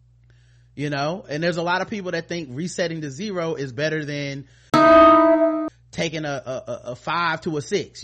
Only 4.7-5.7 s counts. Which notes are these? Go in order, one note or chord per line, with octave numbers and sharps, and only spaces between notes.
D#4 E4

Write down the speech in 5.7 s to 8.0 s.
taking a, a, a five to a six.